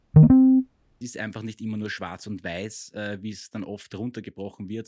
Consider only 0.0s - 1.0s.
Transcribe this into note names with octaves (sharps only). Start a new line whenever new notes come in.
D#3
A#3
C4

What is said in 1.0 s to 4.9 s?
ist einfach nicht immer nur schwarz und weiß, äh, wie es dann oft runtergebrochen wird,